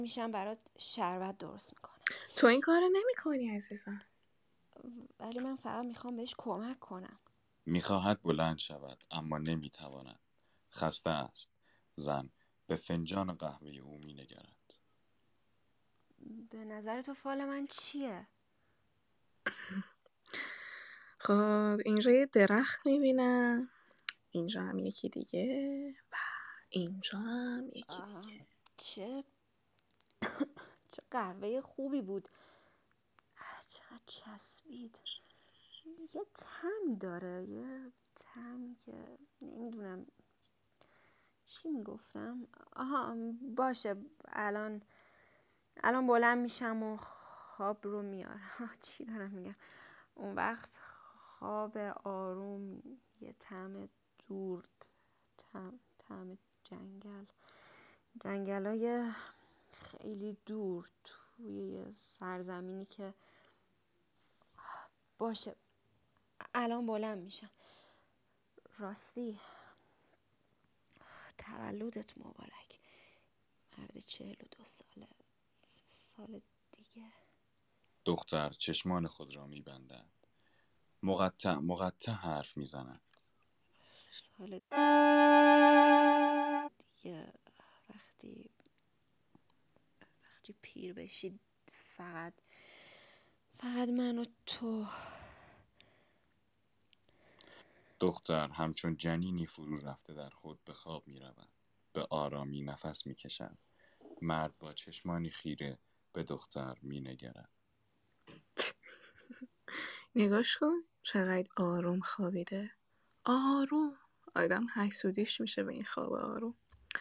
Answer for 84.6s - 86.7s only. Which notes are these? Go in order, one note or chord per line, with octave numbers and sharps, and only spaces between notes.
D4 G#5